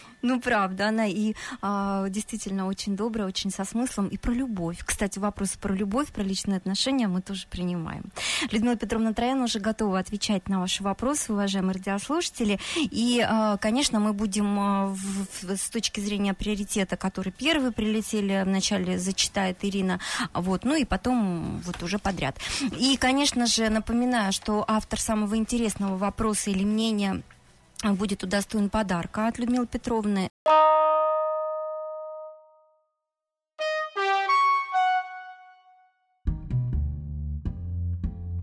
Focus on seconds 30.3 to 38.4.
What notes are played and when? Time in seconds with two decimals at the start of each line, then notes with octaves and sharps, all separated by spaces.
30.46 D#5 A#5 D#6
33.59 D#5
33.95 G4
34.28 C#6
34.71 F#5
36.27 D#3
36.50 B2
36.73 D2
37.45 F2
38.04 F2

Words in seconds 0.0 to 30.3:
Ну, правда, она и а, действительно очень добрая, очень со смыслом, и про любовь. Кстати, вопросы про любовь, про личные отношения мы тоже принимаем. Людмила Петровна Троян уже готова отвечать на ваши вопросы, уважаемые радиослушатели. И, а, конечно, мы будем а, в- в- с точки зрения приоритета, который первые прилетели, вначале зачитает Ирина, вот, ну и потом вот уже подряд. И, конечно же, напоминаю, что автор самого интересного вопроса или мнения будет удостоен подарка от Людмилы Петровны.